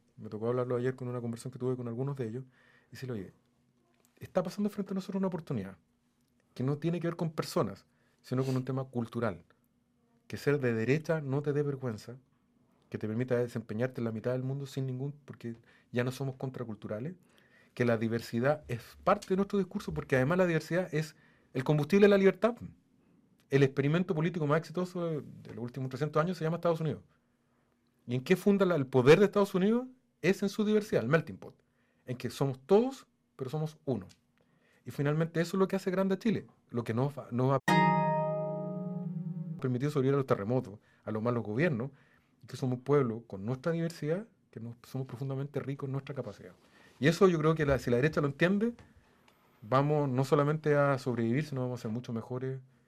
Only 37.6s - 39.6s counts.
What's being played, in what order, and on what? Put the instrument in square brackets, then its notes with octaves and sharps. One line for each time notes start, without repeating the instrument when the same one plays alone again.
[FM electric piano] D#3 E3 F#3 [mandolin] G#4 D#5 A#5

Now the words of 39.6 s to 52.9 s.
permitido sobrevivir a los terremotos, a los malos gobiernos, que somos un pueblo con nuestra diversidad que somos profundamente ricos en nuestra capacidad. Y eso yo creo que si la derecha lo entiende, vamos no solamente a sobrevivir, sino vamos a ser mucho mejores